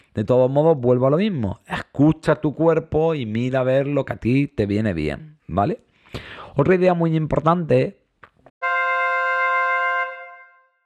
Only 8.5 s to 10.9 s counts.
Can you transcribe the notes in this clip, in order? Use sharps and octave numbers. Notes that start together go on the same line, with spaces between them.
C5 F5